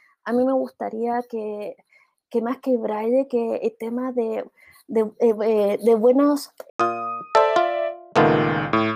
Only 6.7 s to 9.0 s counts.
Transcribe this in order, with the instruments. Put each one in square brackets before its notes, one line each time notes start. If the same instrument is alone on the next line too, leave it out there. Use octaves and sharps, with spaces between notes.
[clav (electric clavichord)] A#2 F4 [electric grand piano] D#6
[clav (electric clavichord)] A4 C5 [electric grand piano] D5 E5
[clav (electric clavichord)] F4
[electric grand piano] C#2 A#2 D#3 [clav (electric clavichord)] A3 B3 F4
[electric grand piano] A2